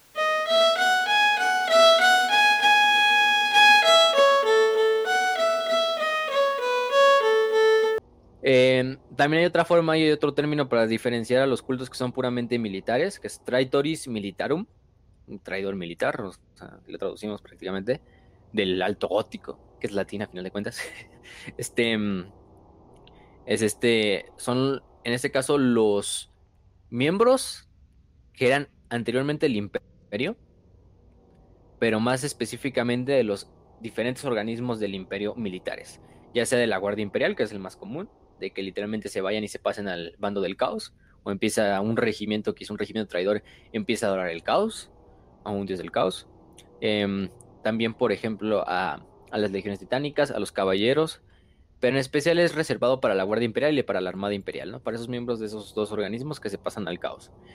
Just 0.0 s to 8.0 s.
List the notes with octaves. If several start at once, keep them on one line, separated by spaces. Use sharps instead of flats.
D#5
E5
F#5
G#5
F#5
E5
F#5
G#5
G#5
G#5
E5
C#5
A4
A4
F#5
E5
E5
D#5
C#5
B4
C#5
A4
A4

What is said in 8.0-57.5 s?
Eh, también hay otra forma y hay otro término para diferenciar a los cultos que son puramente militares, que es Traitoris Militarum, un traidor militar, o sea, lo traducimos prácticamente, del alto gótico, que es latín a final de cuentas. este es este, son en este caso los miembros que eran anteriormente el imperio, pero más específicamente de los diferentes organismos del imperio militares, ya sea de la Guardia Imperial, que es el más común, de que literalmente se vayan y se pasen al bando del caos, o empieza un regimiento que es un regimiento traidor, empieza a adorar el caos, a un dios del caos. Em, también, por ejemplo, a, las legiones titánicas, a los caballeros, pero en especial es reservado para la Guardia Imperial y para la Armada Imperial, ¿no? Para esos miembros de esos dos organismos que se pasan al caos